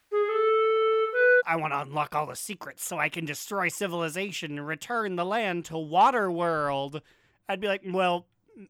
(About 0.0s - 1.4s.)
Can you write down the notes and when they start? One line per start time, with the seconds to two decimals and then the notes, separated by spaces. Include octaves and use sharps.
0.11 G#4
0.28 A4
1.12 B4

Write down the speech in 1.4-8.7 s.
I want to unlock all the secrets so I can destroy civilization and return the land to Waterworld, I'd be like, well,